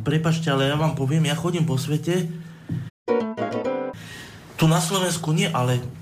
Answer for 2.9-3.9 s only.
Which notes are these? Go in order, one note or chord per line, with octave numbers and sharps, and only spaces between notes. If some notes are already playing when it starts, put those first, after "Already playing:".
A#3 C#4 D4 F#4 A#4 B4
A3
G#3 B3 C#4 D#4 C#5 F5
D3 A3 B3 C#4 D#4 A4
D3 G3 B3 C4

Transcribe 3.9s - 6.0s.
tu na Slovensku nie, ale